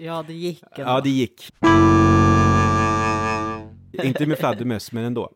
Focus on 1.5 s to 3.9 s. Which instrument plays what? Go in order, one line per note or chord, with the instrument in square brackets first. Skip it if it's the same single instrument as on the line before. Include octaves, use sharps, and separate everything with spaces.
[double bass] F#1 [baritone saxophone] A2 [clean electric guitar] E4 B5 [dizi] D6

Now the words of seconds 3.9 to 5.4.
Inte med fladdermöss, men ändå.